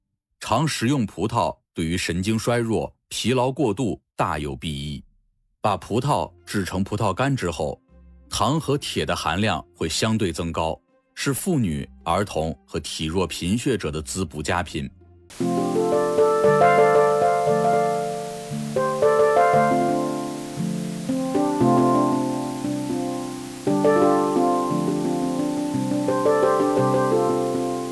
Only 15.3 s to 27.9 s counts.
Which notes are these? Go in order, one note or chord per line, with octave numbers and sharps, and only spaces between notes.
C3 F3 A3 C4 F4
D4 G4
F4 A4
A4 D5
A4 D5
D3 G3 A4 D5
C5 F5
A4 D5
A4 D5
C5 F5
D3 F3 A3 A4 D5
F5
A4 D5
D3 A3
G4 C5
A4 D5
A4 D5
C5 F5
D3 A3 C5 F5
C4 F4
F4
D4
D3 F3 A3
C4
D4 G4
C3 A3 C4 F4
C4 F4
D4
C4
C3 G3 D4
C4 F4
D3 G3 D4 G4
A4 D5
F4
D4 G4
C4 F4
D3 F3 A3 D4
D4 G4
C4 F4
C4
D4
D4
C3 G3 C4
D4
G4 C5
A4 D5
G4 C5
D4 G4
C3 G3 G4 C5
G4 C5
F4 A4
C4 F4
C4 F4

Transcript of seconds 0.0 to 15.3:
常食用葡萄对于神经衰弱、疲劳过度大有裨益。把葡萄制成葡萄干之后，糖和铁的含量会相对增高，是妇女、儿童和体弱贫血者的滋补佳品。